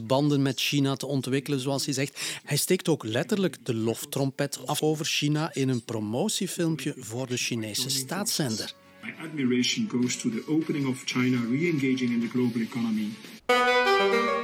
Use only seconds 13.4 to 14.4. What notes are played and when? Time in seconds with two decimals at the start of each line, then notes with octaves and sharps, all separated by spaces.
13.49 B3
13.67 B4
13.86 G4
13.99 G3
14.12 A#3
14.28 C#5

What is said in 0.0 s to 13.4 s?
banden met China te ontwikkelen, zoals hij zegt. Hij steekt ook letterlijk de loftrompet af over China in een promotiefilmpje voor de Chinese staatszender. My admiration goes to the opening of China re-engaging in the global economy.